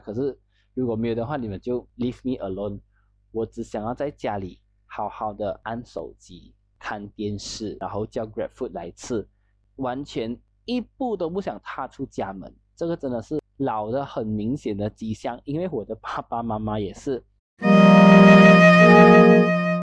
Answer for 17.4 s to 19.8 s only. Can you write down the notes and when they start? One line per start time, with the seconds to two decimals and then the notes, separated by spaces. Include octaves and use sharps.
17.64 F3 G3 A#3 D#5
18.80 F#3 A#3 G#4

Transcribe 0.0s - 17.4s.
可是 如果没有的话，你们就 leave me alone。我只想要在家里好好的按手机。看电视，然后叫 Grab Food 来吃，完全一步都不想踏出家门。这个真的是老的很明显的迹象。因为我的爸爸妈妈也是，